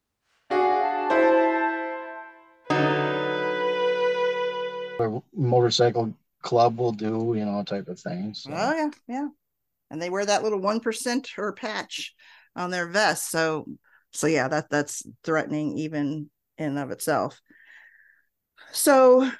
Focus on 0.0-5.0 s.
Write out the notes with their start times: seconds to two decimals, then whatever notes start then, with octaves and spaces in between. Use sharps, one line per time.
0.50 D4 F#4 G#4 F5
0.83 A5
1.10 E4 C5
2.70 D3 F#3 D#4 B4